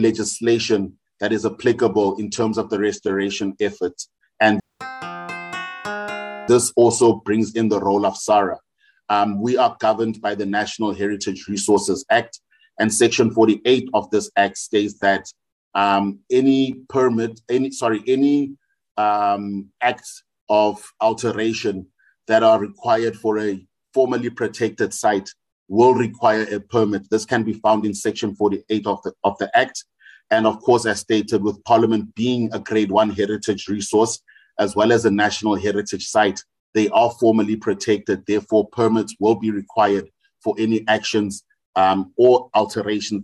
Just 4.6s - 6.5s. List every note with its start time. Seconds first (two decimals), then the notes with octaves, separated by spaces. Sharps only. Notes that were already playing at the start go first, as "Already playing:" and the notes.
4.81 C4
5.02 F3
5.29 C5
5.53 F#4
5.85 G#3
6.08 F4